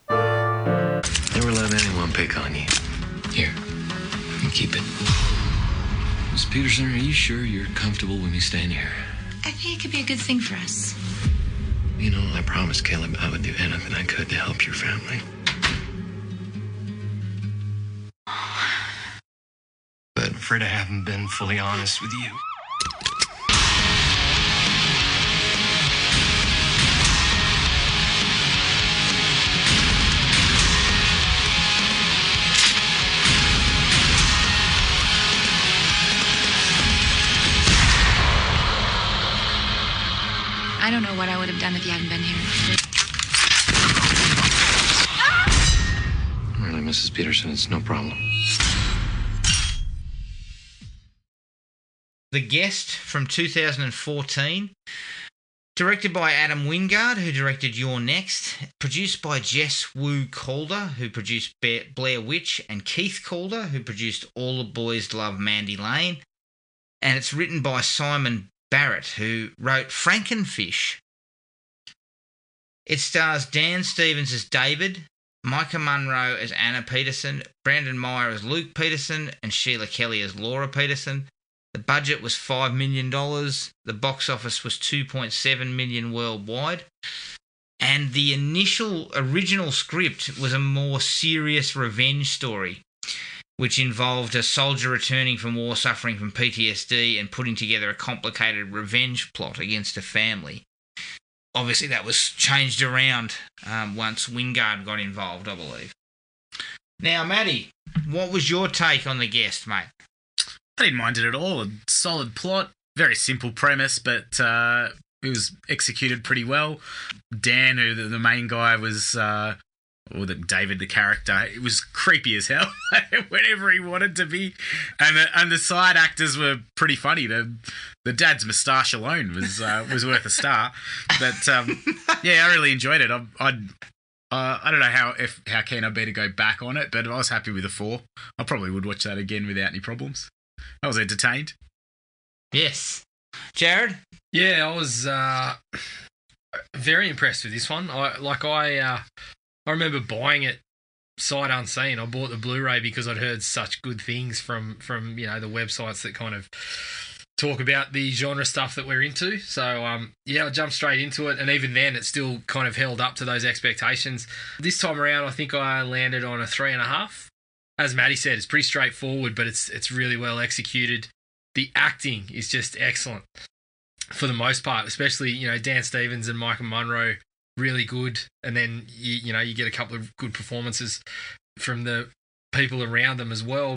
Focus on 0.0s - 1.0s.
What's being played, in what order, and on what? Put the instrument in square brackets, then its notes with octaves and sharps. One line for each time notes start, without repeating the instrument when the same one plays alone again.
[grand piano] A2 A3 F4 A4 [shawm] D5
[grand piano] D3 F3 D4